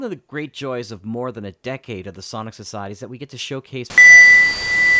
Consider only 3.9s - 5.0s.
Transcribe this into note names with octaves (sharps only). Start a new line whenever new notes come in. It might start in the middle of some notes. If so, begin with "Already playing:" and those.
B6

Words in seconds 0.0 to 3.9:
of the great joys of more than a decade of the Sonic Society is that we get to showcase